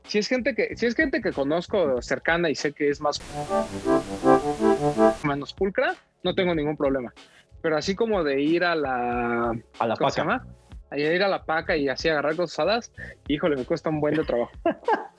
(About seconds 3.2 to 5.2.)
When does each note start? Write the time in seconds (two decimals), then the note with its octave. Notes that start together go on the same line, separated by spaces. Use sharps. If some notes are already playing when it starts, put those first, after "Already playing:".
3.31 D3
3.49 A3 D4 G4
3.67 G2
3.85 D3 C4 E4 G4
4.04 G2
4.22 D3 C4 E4 G4
4.40 D3
4.58 A3 E4 G4
4.78 D3
4.96 A3 E4 G4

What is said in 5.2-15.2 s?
o menos pulcra, no tengo ningún problema. Pero así como de ir a la... A la paca ir a la paca y así agarrar cosas híjole, me cuesta un buen de trabajo.